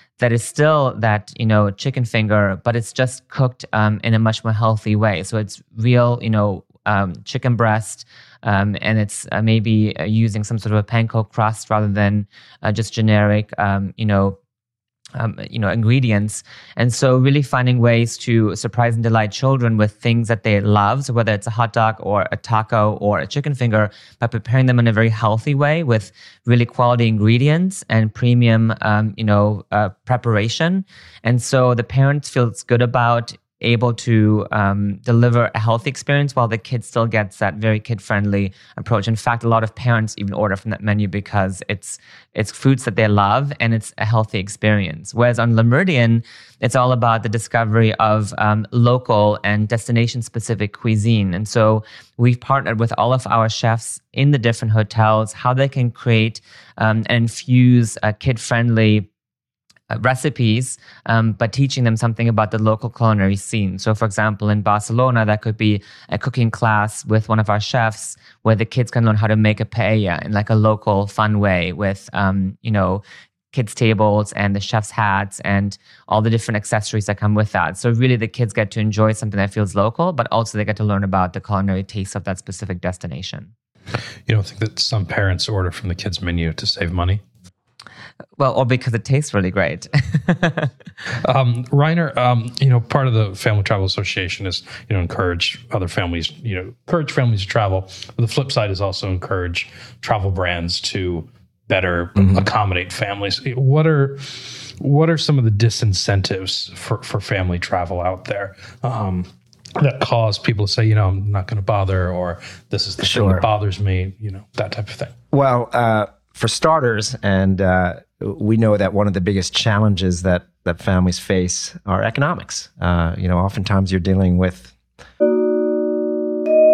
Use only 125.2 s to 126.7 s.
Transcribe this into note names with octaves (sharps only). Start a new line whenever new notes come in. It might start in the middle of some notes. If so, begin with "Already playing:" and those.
Already playing: A#3 D#4 F#4 D5
D#5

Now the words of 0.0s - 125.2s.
that is still that you know chicken finger, but it's just cooked um, in a much more healthy way. So it's real, you know, um, chicken breast, um, and it's uh, maybe uh, using some sort of a panko crust rather than uh, just generic, um, you know, um, you know ingredients. And so really finding ways to surprise and delight children with things that they love. So whether it's a hot dog or a taco or a chicken finger by preparing them in a very healthy way with really quality ingredients and premium um, you know uh, preparation. And so the parents feels good about able to um, deliver a healthy experience while the kid still gets that very kid friendly approach. In fact, a lot of parents even order from that menu because it's it's foods that they love and it's a healthy experience. Whereas on Le Méridien, it's all about the discovery of um, local and destination specific cuisine. And so we've partnered with all of our chefs in the different hotels how they can create um, and infuse a kid friendly recipes, um, but teaching them something about the local culinary scene. So, for example, in Barcelona, that could be a cooking class with one of our chefs where the kids can learn how to make a paella in like a local, fun way with, um, you know, kids' tables and the chef's hats and all the different accessories that come with that. So, really, the kids get to enjoy something that feels local, but also they get to learn about the culinary taste of that specific destination. You don't think that some parents order from the kids' menu to save money? Well, or because it tastes really great. um, Rainer, um, you know, part of the Family Travel Association is, you know, encourage other families, you know, encourage families to travel. But the flip side is also encourage travel brands to better mm-hmm. accommodate families. What are what are some of the disincentives for, for family travel out there? Um, that cause people to say, you know, I'm not going to bother, or this is the sure. thing that bothers me, you know, that type of thing. Well, uh, for starters, and uh, we know that one of the biggest challenges that that families face are economics. Uh, you know, oftentimes you're dealing with,